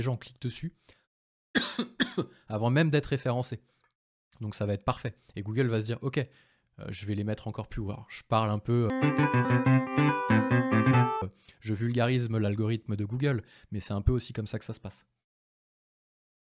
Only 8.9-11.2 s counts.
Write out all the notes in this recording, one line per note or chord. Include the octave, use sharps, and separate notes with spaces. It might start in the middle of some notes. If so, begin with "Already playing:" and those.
Already playing: C4
D3 G4
D3
B4
B2
C4
B2
C3 C4
G4
D3
B4
A2 C4
B2 C4
A2 G4
C3
B2 A4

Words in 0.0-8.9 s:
gens cliquent dessus avant même d'être référencés. Donc ça va être parfait. Et Google va se dire OK, euh, je vais les mettre encore plus haut. je parle un peu,